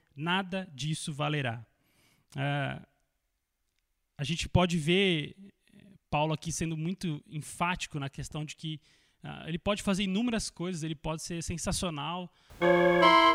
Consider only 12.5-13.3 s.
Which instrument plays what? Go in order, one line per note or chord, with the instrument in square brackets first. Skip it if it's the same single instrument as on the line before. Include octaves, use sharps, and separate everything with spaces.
[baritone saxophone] F3 [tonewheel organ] C#5
[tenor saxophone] E4 [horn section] A#4 C6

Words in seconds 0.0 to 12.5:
nada disso valerá. Uh, a gente pode ver eh, Paulo aqui sendo muito enfático na questão de que uh, ele pode fazer inúmeras coisas, ele pode ser sensacional,